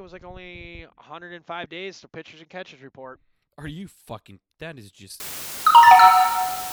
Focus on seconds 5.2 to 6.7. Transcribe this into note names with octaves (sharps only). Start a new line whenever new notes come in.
D#6
A#5
A6
F#5
E6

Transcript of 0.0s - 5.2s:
was like only 105 days to pitchers and catchers report. Are you fucking? That is just